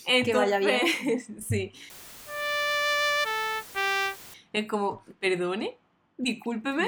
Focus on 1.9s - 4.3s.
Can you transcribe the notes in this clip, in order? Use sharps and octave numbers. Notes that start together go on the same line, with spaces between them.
D5
A4
G4